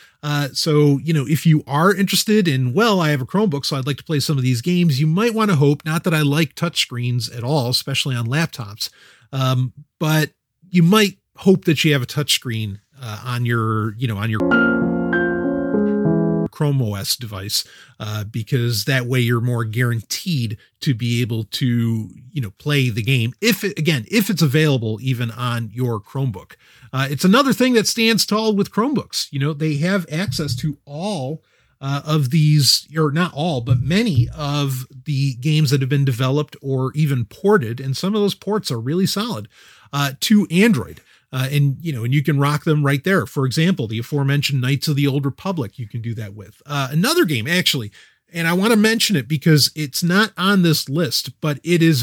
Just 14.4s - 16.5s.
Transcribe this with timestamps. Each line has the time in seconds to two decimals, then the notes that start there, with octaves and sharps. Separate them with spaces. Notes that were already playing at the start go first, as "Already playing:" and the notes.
Already playing: F3 C#4 F4
14.51 A#3 F6
14.81 F3
15.13 F4 G6
15.44 C#4
15.74 G#3
16.05 E3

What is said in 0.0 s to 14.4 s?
Uh, so you know, if you are interested in, well, I have a Chromebook, so I'd like to play some of these games. You might want to hope. Not that I like touchscreens at all, especially on laptops, um, but you might hope that you have a touchscreen uh, on your you know on your